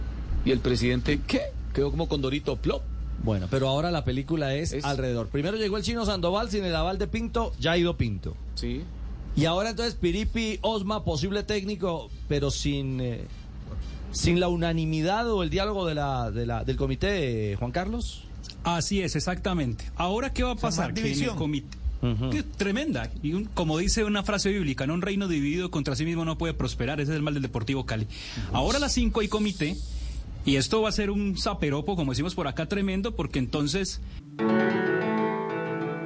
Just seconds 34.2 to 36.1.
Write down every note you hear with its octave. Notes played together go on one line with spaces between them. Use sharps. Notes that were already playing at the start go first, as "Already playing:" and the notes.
Already playing: D3
A2
F#3
G3
F#3
E3
A3
G3
E3
D3
E3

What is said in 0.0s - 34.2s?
Y el presidente, ¿qué? Quedó como Condorito Plop. Bueno, pero ahora la película es, Es- alrededor. Primero llegó el chino Sandoval sin el aval de Pinto, ya ha ido Pinto. Sí. Y ahora entonces Piripi, Osma, posible técnico, pero sin, eh, sin la unanimidad o el diálogo de la, de la, del comité, eh, Juan Carlos. Así es, exactamente. Ahora, ¿qué va a pasar? Que en el comité... Que tremenda. Y un- como dice una frase bíblica, en un reino dividido contra sí mismo no puede prosperar. Ese es el mal del Deportivo Cali. Ahora a las 5 hay comité. Y esto va a ser un zaperopo, como decimos por acá, tremendo, porque entonces